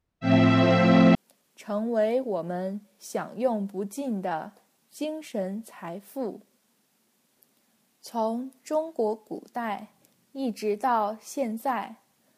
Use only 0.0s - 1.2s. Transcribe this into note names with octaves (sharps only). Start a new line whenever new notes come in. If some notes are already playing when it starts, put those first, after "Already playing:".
A2 F3 C4 E5